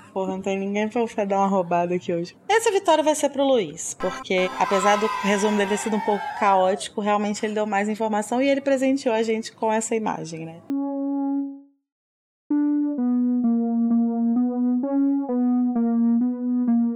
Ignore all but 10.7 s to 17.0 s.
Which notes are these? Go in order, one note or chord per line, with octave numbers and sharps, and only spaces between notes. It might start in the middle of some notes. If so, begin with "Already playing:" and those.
Already playing: C#4
D4
B3
A#3
A#3
B3
C#4
B3
A#3
B3
A#3